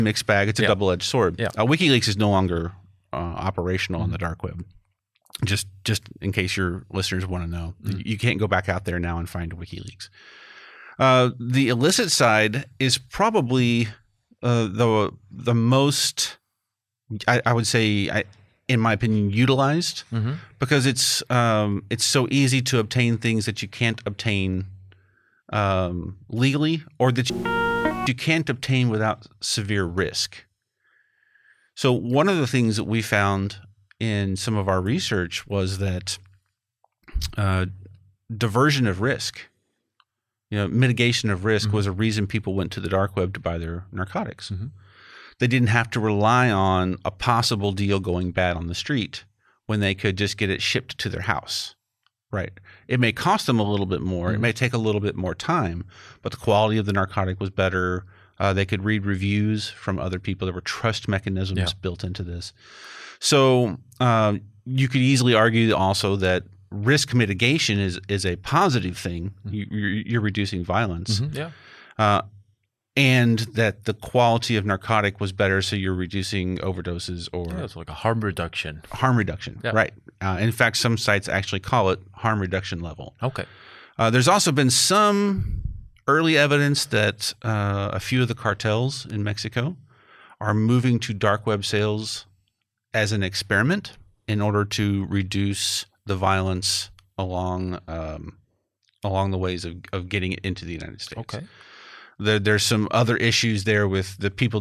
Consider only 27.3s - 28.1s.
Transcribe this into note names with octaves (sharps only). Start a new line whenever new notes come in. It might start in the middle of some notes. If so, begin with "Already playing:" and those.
Already playing: A#1 A#2 F#3
A#4
D#4
F#4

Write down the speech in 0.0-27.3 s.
mixed bag. It's a Yeah. double-edged sword. Yeah. Uh, WikiLeaks is no longer uh, operational on the Mm-hmm. dark web. Just, just in case your listeners want to know, Mm-hmm. you can't go back out there now and find WikiLeaks. Uh, the illicit side is probably uh, the the most, I, I would say, I, in my opinion, utilized Mhm. because it's um, it's so easy to obtain things that you can't obtain um, legally or that